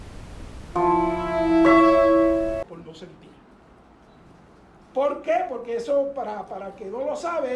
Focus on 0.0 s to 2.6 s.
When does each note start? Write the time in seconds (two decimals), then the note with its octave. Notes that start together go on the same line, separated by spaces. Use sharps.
0.75 F3 E4
1.65 C#5 E5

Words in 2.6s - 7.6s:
por no sentir. ¿Por qué? Porque eso, para, para el que no lo sabe,